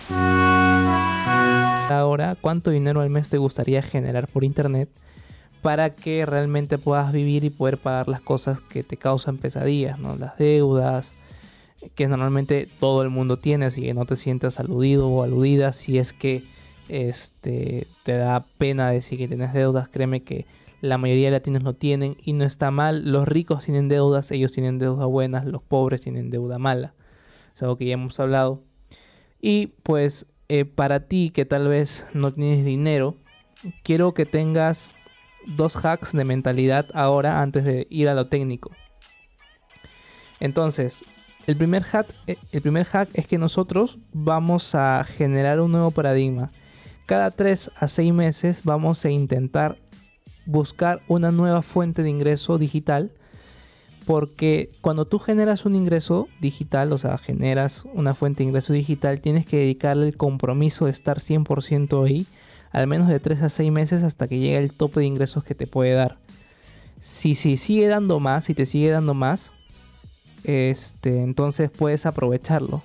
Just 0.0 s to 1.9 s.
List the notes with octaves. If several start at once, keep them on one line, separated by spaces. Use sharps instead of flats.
F#2 F#4
E4
B2 F#4